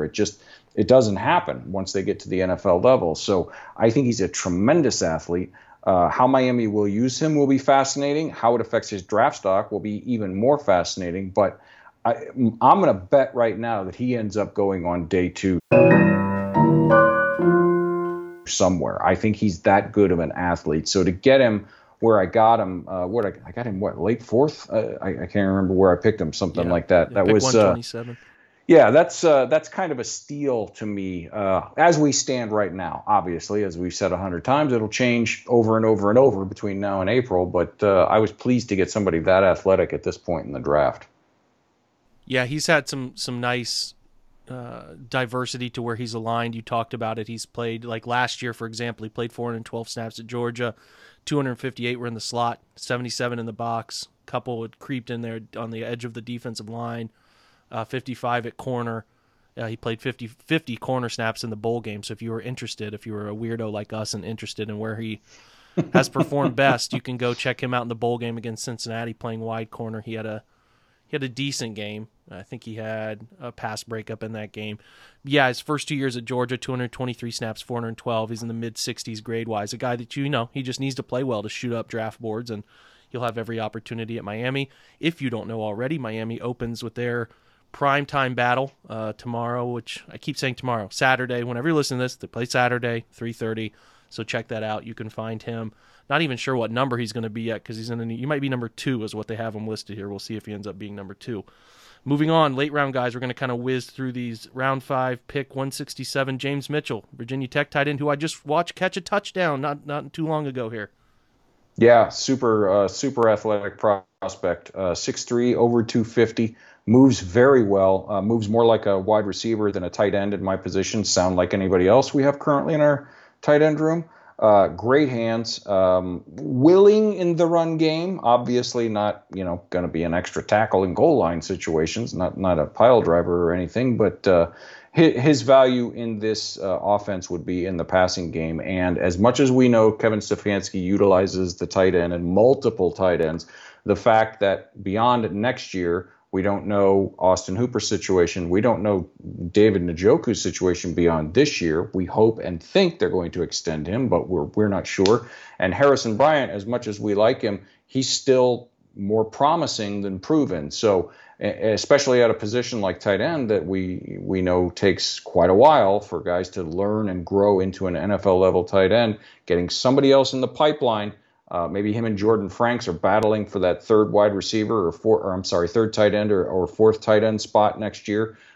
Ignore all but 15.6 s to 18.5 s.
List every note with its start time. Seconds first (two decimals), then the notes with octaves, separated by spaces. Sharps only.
15.71 B2 E3 C#5 D#7 E7
15.91 G2 A#6
16.54 D#1 E4 A#5
16.90 C#5 C6 D6 F#6
17.39 F3 F4